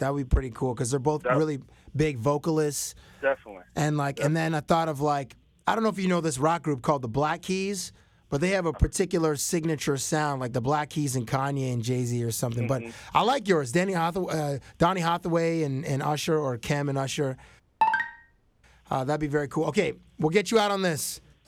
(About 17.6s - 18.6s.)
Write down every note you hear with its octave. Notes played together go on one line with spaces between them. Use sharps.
A5
A#5
G6
A#6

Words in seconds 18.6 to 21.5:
Uh, that'd be very cool. Okay, we'll get you out on this.